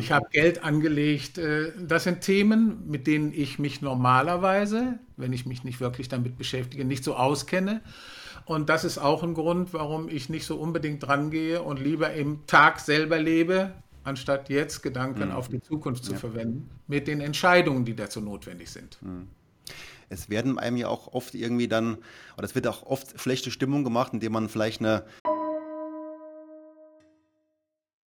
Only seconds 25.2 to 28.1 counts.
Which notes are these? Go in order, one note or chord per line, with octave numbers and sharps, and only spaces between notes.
D#4 B5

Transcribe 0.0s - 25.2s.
Ich habe Geld angelegt. Äh, das sind Themen, mit denen ich mich normalerweise, wenn ich mich nicht wirklich damit beschäftige, nicht so auskenne. Und das ist auch ein Grund, warum ich nicht so unbedingt dran gehe und lieber im Tag selber lebe, anstatt jetzt Gedanken mhm. auf die Zukunft zu ja. verwenden, mit den Entscheidungen, die dazu notwendig sind. Es werden einem ja auch oft irgendwie dann, oder es wird auch oft schlechte Stimmung gemacht, indem man vielleicht eine,